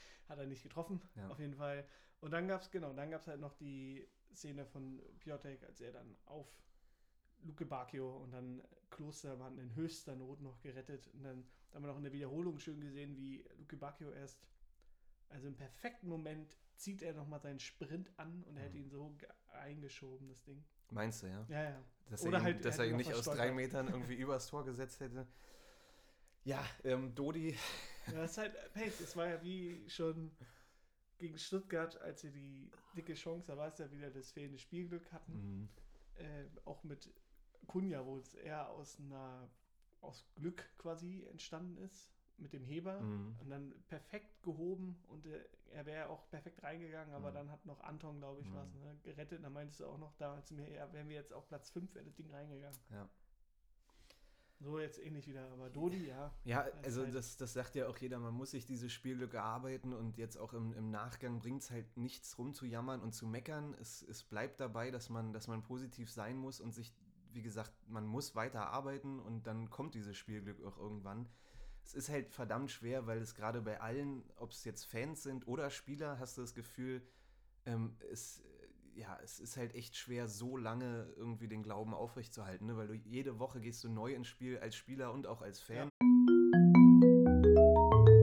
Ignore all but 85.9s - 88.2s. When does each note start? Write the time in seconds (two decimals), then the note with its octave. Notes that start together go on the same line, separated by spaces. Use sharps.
86.01 B3
86.28 F4
86.53 F3
86.75 B3
87.02 B4
87.26 D#2
87.44 G#4
87.56 E5
87.76 A#5
87.92 A2
88.07 A4